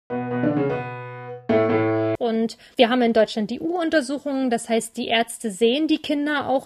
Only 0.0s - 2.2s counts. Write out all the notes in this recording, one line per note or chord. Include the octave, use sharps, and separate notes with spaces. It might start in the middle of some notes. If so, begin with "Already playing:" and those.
B2 B3
B2 B3
D3 D4
C#3 C#4
B2 B3
A2 A3
A2 A3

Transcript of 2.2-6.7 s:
Und wir haben in Deutschland die U-Untersuchungen, das heißt, die Ärzte sehen die Kinder auch